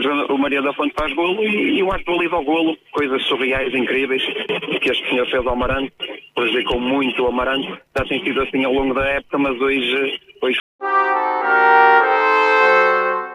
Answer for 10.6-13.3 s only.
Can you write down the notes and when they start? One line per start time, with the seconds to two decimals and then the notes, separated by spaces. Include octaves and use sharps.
10.82 C4 D#4 F#4 G4
11.12 A4
11.41 A#3 D4 F#4 G4 A#4
12.00 C4 D#4 G4 A4 C5
12.59 G3 C4 F#4